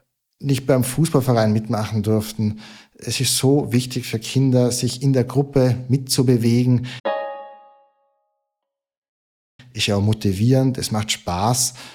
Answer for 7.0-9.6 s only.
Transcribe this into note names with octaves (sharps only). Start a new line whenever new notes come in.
C#5 D#5 G#5